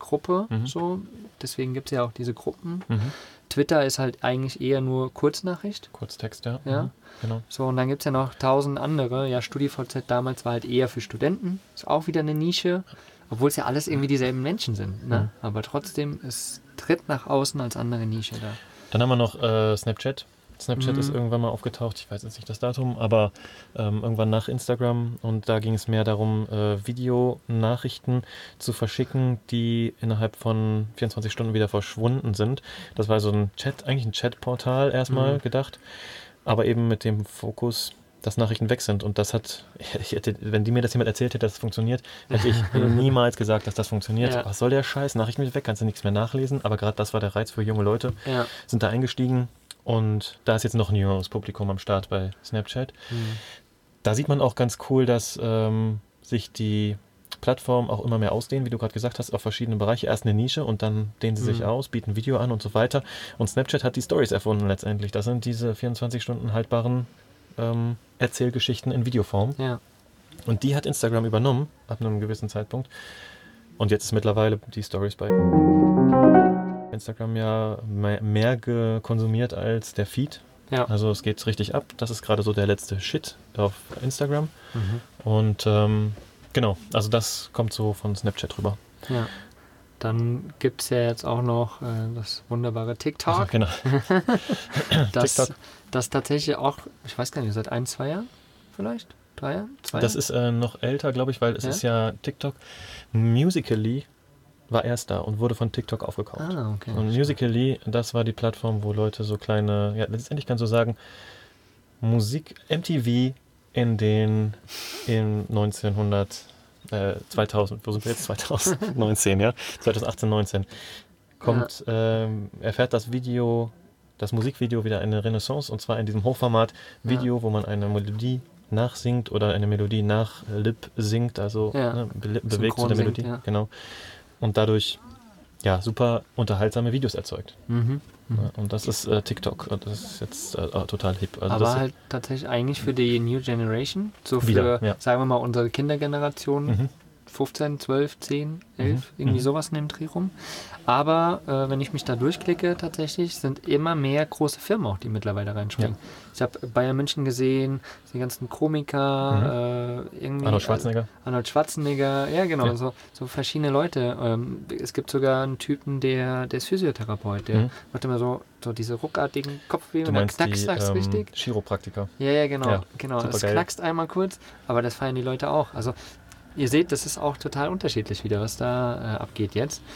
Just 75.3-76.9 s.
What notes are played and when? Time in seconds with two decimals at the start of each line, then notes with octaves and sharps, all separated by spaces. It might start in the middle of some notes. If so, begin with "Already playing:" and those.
Already playing: F#3 A#4
75.38 F2
75.53 D#3
75.68 F#3
75.82 F#3
75.97 C3
76.12 C3 C4 C5
76.23 F#3 D#4 D#5
76.34 F#4 F#5
76.42 F#3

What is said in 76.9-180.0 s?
Instagram ja mehr, mehr konsumiert als der Feed. Ja. Also es geht richtig ab. Das ist gerade so der letzte Shit auf Instagram. Mhm. Und ähm, genau, also das kommt so von Snapchat rüber. Ja. Dann gibt es ja jetzt auch noch äh, das wunderbare TikTok. Also, genau. das, TikTok. das tatsächlich auch, ich weiß gar nicht, seit ein, zwei Jahren vielleicht? Drei Jahren? Zwei Das Jahren? ist äh, noch älter, glaube ich, weil es Ja? ist ja TikTok. Musically war erst da und wurde von TikTok aufgekauft. Ah, okay. Und Musically, das war die Plattform, wo Leute so kleine, ja, letztendlich kannst du sagen, Musik, MTV in den, in 1900, äh, 2000, wo sind wir jetzt? 2019, ja? 2018, 19. Kommt, ähm, erfährt das Video, das Musikvideo wieder eine Renaissance und zwar in diesem Hochformat-Video, wo man eine Melodie nachsingt oder eine Melodie nach Lip singt, also Ja. ne, be bewegt zu der singt, Melodie. ja. Genau. Und dadurch ja, super unterhaltsame Videos erzeugt. Mhm. Ja, und das ist äh, TikTok. Das ist jetzt äh, äh, total hip. Also Aber halt tatsächlich eigentlich für die New Generation, so für, Wieder, ja. sagen wir mal, unsere Kindergeneration, Mhm. 15, 12, 10, 11, irgendwie mhm. sowas in dem Dreh rum. Aber äh, wenn ich mich da durchklicke, tatsächlich sind immer mehr große Firmen auch, die mittlerweile reinspringen. Ich habe Bayern München gesehen, die ganzen Komiker, äh, irgendwie. Mhm. Arnold Schwarzenegger. Arnold Schwarzenegger, ja genau, Ja. So, so verschiedene Leute. Ähm, es gibt sogar einen Typen, der, der ist Physiotherapeut, der Mhm. macht immer so, so diese ruckartigen Kopfweh und dann knackst das ähm, richtig. Chiropraktiker. Ja, ja, genau. Ja, genau. Es knackst einmal kurz, aber das feiern die Leute auch. Also ihr seht, das ist auch total unterschiedlich wieder, was da äh, abgeht jetzt.